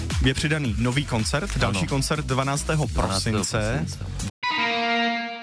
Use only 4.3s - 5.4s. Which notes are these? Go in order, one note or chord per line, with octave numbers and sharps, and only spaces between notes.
B4
D#4
A#3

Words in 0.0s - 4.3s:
je přidaný nový koncert, další Ano. koncert 12. 12. prosince v